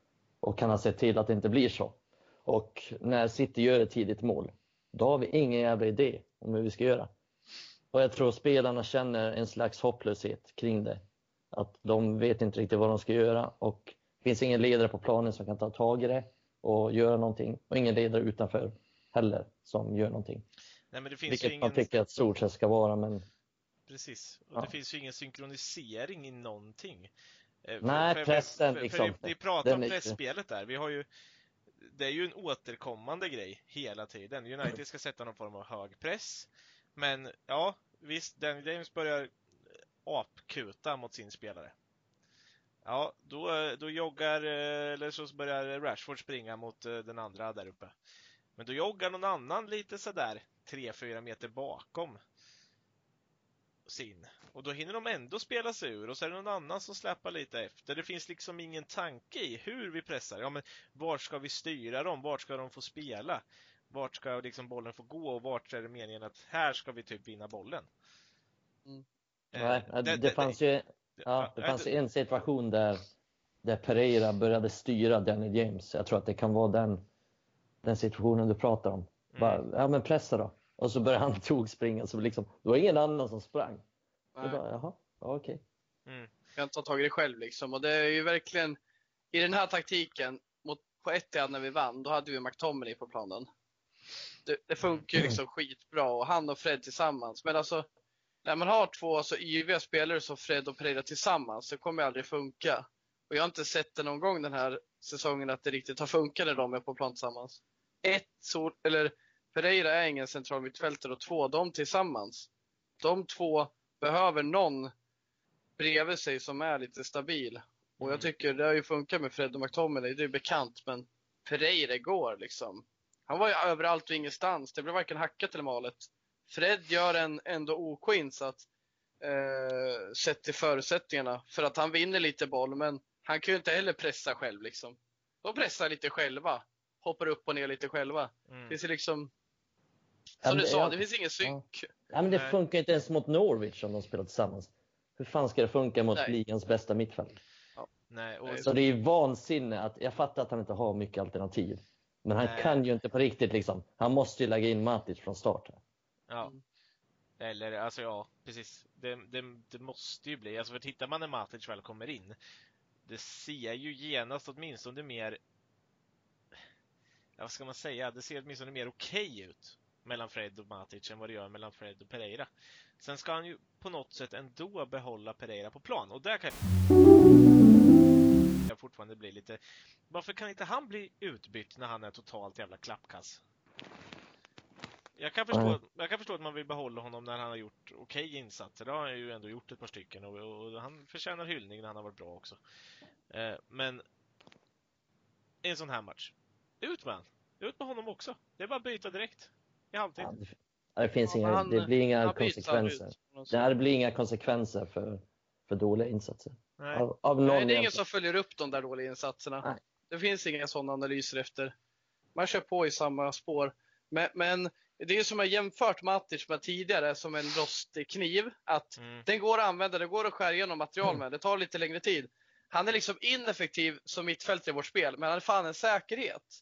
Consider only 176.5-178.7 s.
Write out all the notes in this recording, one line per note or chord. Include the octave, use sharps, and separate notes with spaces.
F#2 F#3
D4 F#4
E4 G4
C2 B2 F#3 D4 F#4
B3 D4
B3 D4
A3 C4
G2 E3 B3 D4
C4 E4
D2 D3 F#3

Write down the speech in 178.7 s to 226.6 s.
jag fortfarande bli lite Varför kan inte han bli utbytt när han är totalt jävla klappkass? Jag kan förstå, jag kan förstå att man vill behålla honom när han har gjort okej okay insatser. Det har han ju ändå gjort ett par stycken och, och han förtjänar hyllning när han har varit bra också. Eh, men en sån här match. Ut med han. Ut med honom också. Det är bara att byta direkt. I halvtid. Ja, det, finns ja, inga, han, det blir inga konsekvenser. Det blir inga konsekvenser för, för dåliga insatser. Nej. Av, av Nej, det är ingen som följer upp de där dåliga insatserna. Nej. Det finns inga sådana analyser efter. Man kör på i samma spår. Men, men det är som jag jämfört Matic med tidigare som en rostig kniv. Att mm. den går att använda, det går att skära igenom material med. Det tar lite längre tid. Han är liksom ineffektiv som mittfältare i vårt spel, men han är fan en säkerhet.